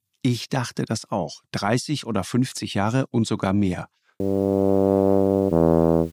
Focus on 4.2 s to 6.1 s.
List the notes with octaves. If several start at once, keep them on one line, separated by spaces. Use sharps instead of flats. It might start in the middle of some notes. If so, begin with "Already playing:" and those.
Already playing: G2
E2